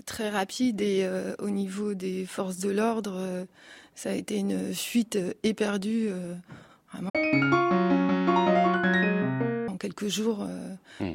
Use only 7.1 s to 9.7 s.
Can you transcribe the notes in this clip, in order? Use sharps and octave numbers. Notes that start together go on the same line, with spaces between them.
D#4 C#7
D#7
C#3 C#7
F6
F4 C#6
F#3
C#4
F#3
F4 C#6
A#5
F#3 D#5
F5
F4 C#6
F#6
F#3 G#6
A#6
G#3 D#7
C3
A#3